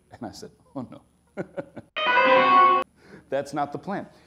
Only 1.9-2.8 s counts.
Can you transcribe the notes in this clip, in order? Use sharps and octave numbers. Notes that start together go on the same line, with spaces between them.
D#5
B4
C5
C4
F#4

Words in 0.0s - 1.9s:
And I said, Oh, no.